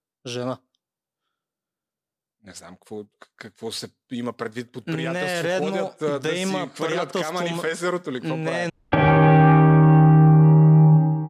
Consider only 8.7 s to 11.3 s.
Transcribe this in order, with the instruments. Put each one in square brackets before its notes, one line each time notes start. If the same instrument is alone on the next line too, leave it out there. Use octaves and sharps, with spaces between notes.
[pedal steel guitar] D#3 C#4 G4